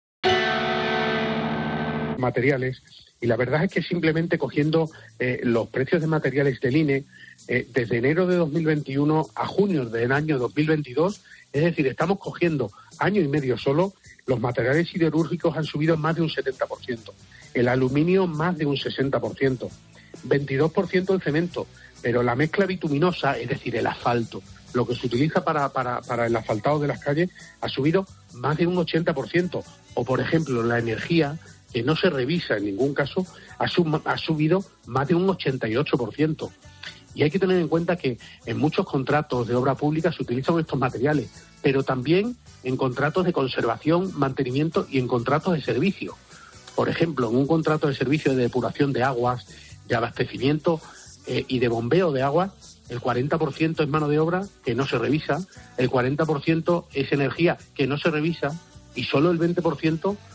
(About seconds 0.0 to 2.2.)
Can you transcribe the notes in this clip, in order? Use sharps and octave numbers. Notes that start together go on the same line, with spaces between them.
D#2 A3 F#4 F#7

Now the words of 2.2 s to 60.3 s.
materiales y la verdad es que simplemente cogiendo eh, los precios de materiales del INE eh, desde enero de 2021 a junio del año 2022, es decir, estamos cogiendo año y medio solo, los materiales siderúrgicos han subido más de un 70%, el aluminio más de un 60%, 22% el cemento, pero la mezcla bituminosa, es decir, el asfalto, lo que se utiliza para, para, para el asfaltado de las calles ha subido más de un 80%. O, por ejemplo, la energía, que no se revisa en ningún caso, ha, subido más de un 88%. Y hay que tener en cuenta que en muchos contratos de obra pública se utilizan estos materiales, pero también en contratos de conservación, mantenimiento y en contratos de servicio. Por ejemplo, en un contrato de servicio de depuración de aguas, de abastecimiento eh, y de bombeo de agua, el 40% es mano de obra que no se revisa, el 40% es energía que no se revisa y solo el 20%